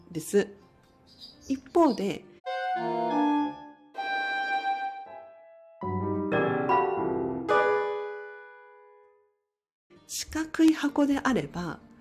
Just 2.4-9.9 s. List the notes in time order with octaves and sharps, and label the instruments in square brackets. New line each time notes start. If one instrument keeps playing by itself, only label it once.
[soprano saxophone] C5 [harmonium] F#5
[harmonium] E3 A#3 [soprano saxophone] F4
[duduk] D4 [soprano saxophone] G#5
[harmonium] D2
[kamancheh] G5
[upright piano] E5 G#5
[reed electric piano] G2 F#3 B5
[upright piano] G3 D#4
[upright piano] B1 C#3 A6 [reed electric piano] E3 G4 G#4 [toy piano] A#4 D5
[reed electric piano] F#4 G4 A4 [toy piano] F5 B5 [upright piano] F6
[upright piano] C2 F2 E3
[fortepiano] G#4 B4 D5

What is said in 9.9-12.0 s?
四角い箱であれば、